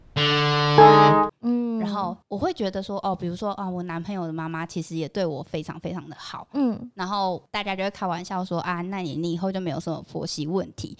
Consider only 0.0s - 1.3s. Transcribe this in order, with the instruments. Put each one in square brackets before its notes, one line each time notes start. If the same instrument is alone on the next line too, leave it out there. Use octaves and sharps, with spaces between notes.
[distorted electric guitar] D3
[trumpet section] G#3 D#4 [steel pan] A4 [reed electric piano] G#5